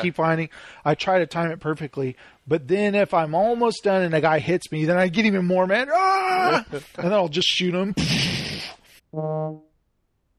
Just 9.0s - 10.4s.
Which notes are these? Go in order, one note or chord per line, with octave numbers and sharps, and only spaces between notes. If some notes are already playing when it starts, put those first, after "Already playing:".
D#3